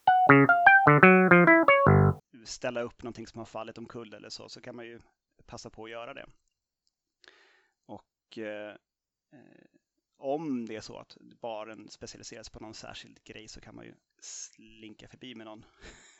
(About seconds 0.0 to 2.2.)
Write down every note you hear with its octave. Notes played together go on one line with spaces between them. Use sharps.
F#5
C#3
F5
G5
D3
F#3
F3
E4
C#5
G1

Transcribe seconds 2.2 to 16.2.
ställa upp någonting som har fallit omkull eller så, så kan man ju passa på att göra det. Eh, eh, om det är så att baren specialiseras på någon särskild grej så kan man ju slinka förbi med någon